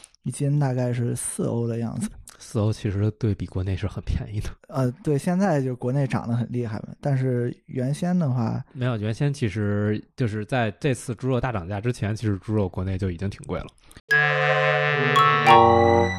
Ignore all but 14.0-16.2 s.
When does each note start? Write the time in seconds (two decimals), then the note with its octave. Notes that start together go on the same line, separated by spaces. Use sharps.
14.11 D3 C5 D#5 F#5 G#6
14.85 C3 B3 G#4
15.16 A#2 B5 C#6 E6 A#6
15.47 F#2 A#2 G5 A#5 C#6 B6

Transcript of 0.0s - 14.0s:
一斤大概是四欧的样子。四欧其实对比国内是很便宜的， 呃，对，现在就国内涨得很厉害嘛，但是原先的话，没有原先其实就是在这次猪肉大涨价之前，其实猪肉国内就已经挺贵了。